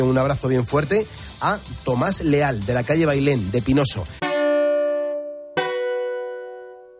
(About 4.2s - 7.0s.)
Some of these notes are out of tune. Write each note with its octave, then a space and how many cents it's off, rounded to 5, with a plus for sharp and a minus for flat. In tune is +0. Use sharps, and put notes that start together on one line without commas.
D4 +0 F#4 -45
F#4 +5 B4 +0